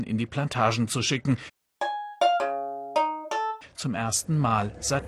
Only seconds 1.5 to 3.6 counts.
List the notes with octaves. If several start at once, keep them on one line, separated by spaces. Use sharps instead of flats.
G#5
F5
C#3
D#4
A4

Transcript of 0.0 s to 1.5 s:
in die Plantagen zu schicken,